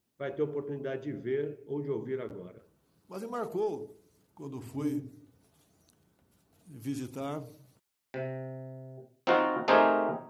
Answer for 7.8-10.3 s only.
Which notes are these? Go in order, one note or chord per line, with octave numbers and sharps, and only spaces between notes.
C3
C4 D#4 F4 F#4
A3 C4 D#4 G4 G#4 A#4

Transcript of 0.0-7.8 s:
vai ter oportunidade de ver ou de ouvir agora. Mas me marcou quando fui visitar